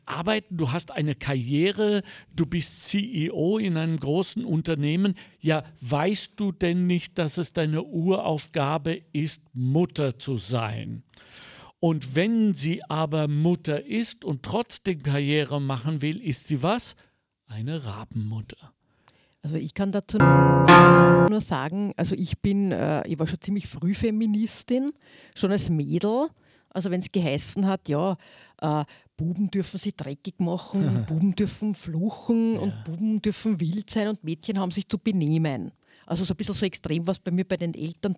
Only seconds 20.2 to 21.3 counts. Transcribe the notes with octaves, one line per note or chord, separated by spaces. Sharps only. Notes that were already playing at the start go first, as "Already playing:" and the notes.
Already playing: E2 C#3 F3
E2 C#3 F3